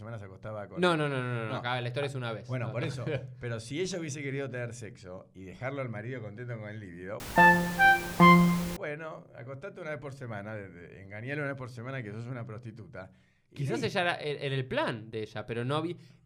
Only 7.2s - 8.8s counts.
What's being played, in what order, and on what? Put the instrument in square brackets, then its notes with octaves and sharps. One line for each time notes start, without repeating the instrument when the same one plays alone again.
[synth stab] F3 [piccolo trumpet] A5
[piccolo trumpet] G5
[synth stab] F3 [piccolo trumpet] C6